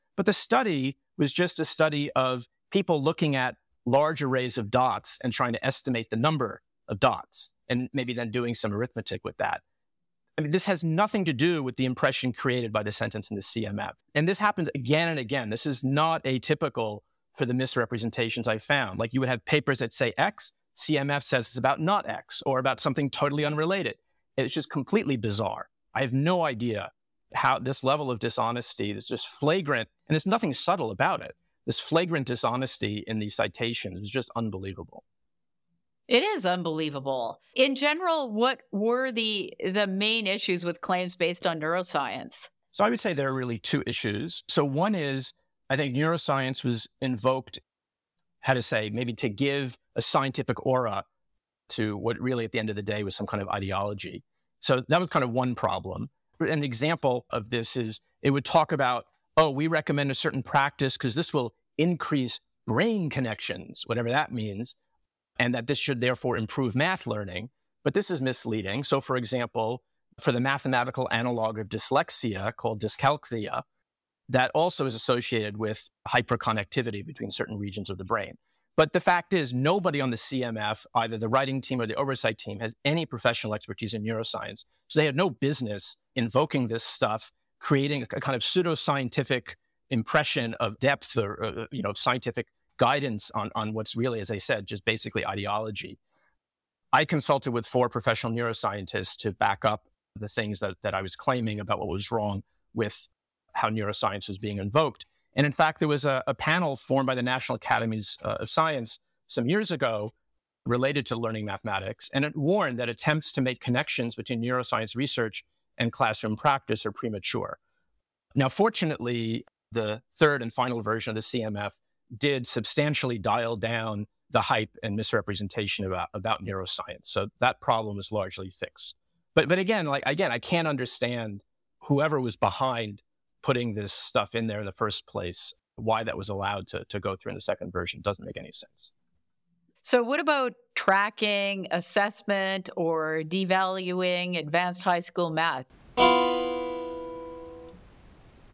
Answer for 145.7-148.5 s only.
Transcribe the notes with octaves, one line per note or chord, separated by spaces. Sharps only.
B3 E4 F4